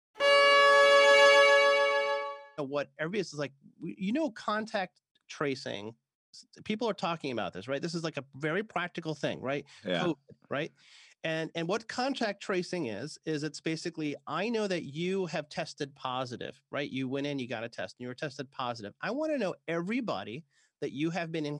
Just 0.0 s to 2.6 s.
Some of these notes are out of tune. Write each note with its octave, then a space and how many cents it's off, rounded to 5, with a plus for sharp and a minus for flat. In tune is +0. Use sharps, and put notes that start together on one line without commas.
A4 -30 C#5 +30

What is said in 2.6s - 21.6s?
of what everybody is like, you know, contact tracing. People are talking about this, right? This is like a very practical thing, right? Yeah. COVID, right. And and what contact tracing is is it's basically I know that you have tested positive, right? You went in, you got a test, and you were tested positive. I want to know everybody that you have been in